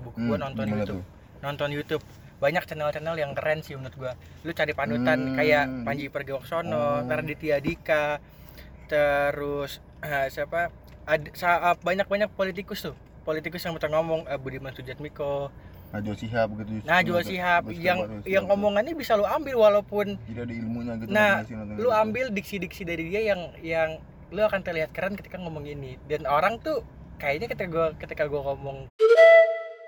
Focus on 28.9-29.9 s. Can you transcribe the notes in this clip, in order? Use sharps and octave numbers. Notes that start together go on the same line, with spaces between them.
A4
A#4
E5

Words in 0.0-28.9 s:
buku gue Hmm, nonton gimana YouTube tuh? nonton YouTube banyak channel-channel yang keren sih menurut gua lu cari panutan Hmm. kayak Panji Pragiwaksono, Oh. Raditya Dika terus eh, siapa ada sa- banyak-banyak politikus tuh politikus yang bisa ngomong eh, Budiman Sujatmiko Najwa Shihab gitu. Najwa suka yang yang omongannya bisa lu ambil walaupun jadi ada ilmunya gitu. Nah, lu gitu? ambil diksi-diksi dari dia yang yang lu akan terlihat keren ketika ngomong ini dan orang tuh kayaknya ketika gua ketika gua ngomong